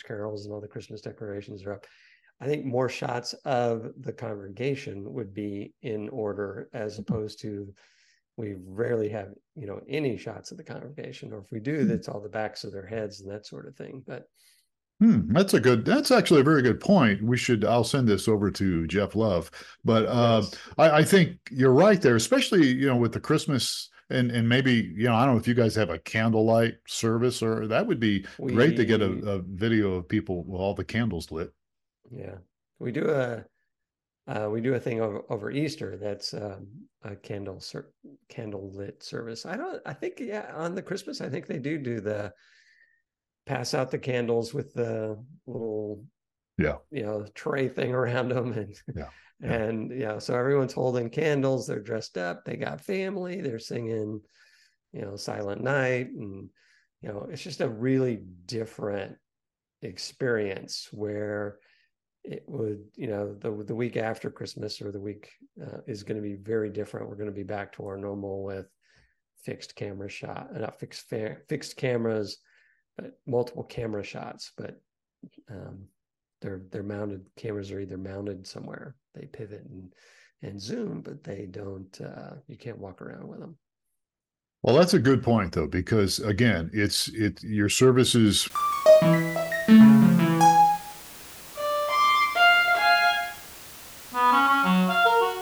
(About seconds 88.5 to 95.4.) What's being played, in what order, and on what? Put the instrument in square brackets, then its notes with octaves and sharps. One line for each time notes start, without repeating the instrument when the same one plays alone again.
[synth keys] D6
C#6
D#5
E3
B6
E5
A#6
A3
C#3
F3
E3
G#5
[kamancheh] D5
C6 D6
F5
F5 G#5
[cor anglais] B3
C#4
C#4
F#3
F5
A#4
F#4